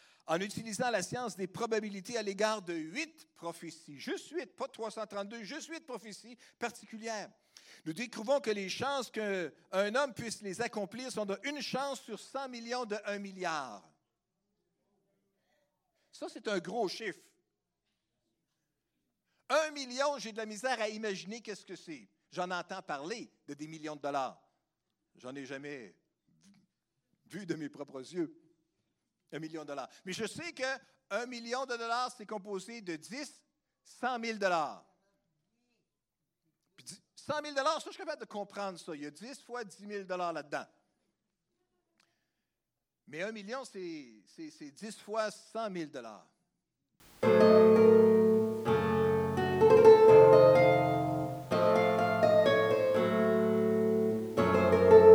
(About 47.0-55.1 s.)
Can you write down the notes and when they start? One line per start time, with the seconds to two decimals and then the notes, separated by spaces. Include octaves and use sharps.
47.23 A2 F#3 A3 C5
47.40 D#5
47.76 A#4
48.65 F#2 C#3 A3
49.37 F#4
49.61 A4
49.70 C5
49.77 A#4
49.85 A4
50.08 F2 C3 D#3 C5
50.33 D#5
50.55 F5
51.51 A2 F3 A3 D#5
51.75 F5
51.98 F5
52.23 D#5
52.46 C#5
52.71 C5
52.94 A2 F#3 A3
54.37 F#2 F3 A3 C#5
54.54 C5
54.72 A#4
54.91 A4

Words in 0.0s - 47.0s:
en utilisant la science des probabilités à l'égard de huit prophéties, juste huit, pas 332, juste huit prophéties particulières. Nous découvrons que les chances qu'un homme puisse les accomplir sont de une chance sur 100 millions de 1 milliard. Ça, c'est un gros chiffre. Un million, j'ai de la misère à imaginer qu'est-ce que c'est. J'en entends parler de des millions de dollars. J'en ai jamais vu de mes propres yeux. Un million de dollars. Mais je sais qu'un million de dollars, c'est composé de 10, 100 000 dollars. 100 000 dollars, ça, je suis capable de comprendre ça. Il y a 10 fois 10 000 dollars là-dedans. Mais un million, c'est 10 fois 100 000 dollars.